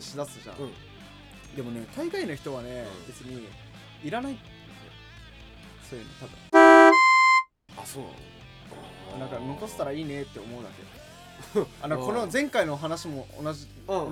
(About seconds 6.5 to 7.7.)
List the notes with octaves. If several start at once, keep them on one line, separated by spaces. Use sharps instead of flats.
E4 G4
C6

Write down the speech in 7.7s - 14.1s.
あそうなの？なんか残せたらいいねって思うだけ。あのこの前回の話も同じうん。